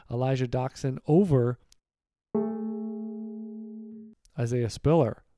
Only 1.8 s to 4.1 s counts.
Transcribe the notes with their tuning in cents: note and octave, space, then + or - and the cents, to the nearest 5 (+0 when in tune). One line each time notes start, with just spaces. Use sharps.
A3 +5 G#4 -25